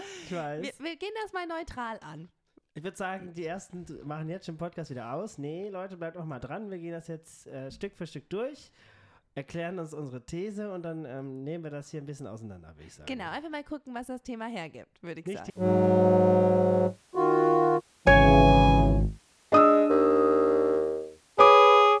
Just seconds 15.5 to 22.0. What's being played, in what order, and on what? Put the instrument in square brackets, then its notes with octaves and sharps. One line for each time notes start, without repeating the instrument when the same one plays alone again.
[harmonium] G#2 F#3
D#3 F4 F#4
[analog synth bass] G#1 [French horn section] C#3 E3 [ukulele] C#5 [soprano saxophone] G#5
[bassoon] G#3 [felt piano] D4 D#6 E6
[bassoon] D#2
[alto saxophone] G#4 [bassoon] B4 [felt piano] C#5 D6